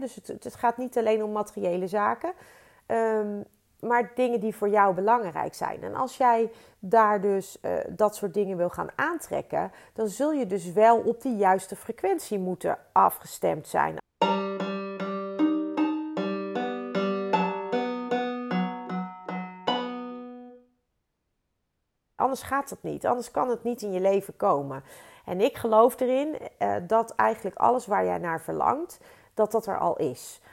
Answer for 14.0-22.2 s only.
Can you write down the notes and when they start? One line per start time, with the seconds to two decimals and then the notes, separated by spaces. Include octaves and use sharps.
14.22 G3 A#5
14.60 G3
15.00 G3
15.39 D#4
15.77 D#4 A5
16.17 G3
16.55 B3
16.95 G3
17.33 F#3 A5
17.72 B3
18.11 B3
18.51 F#3
18.89 F#3
19.29 F#3
19.67 B3 B5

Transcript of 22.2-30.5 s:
Anders gaat het niet. Anders kan het niet in je leven komen. En ik geloof erin uh, dat eigenlijk alles waar jij naar verlangt, dat dat er al is.